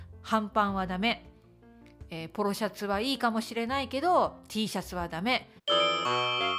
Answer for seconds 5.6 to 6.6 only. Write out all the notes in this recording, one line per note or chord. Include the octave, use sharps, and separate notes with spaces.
F2 E3 D5 D#6 E6 G7
D7
B2 C#6
F#2 F5